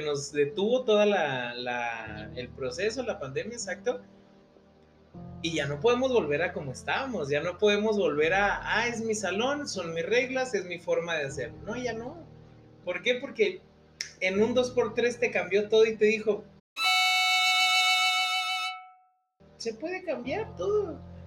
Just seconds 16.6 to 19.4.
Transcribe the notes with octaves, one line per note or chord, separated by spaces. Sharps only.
F#5 E6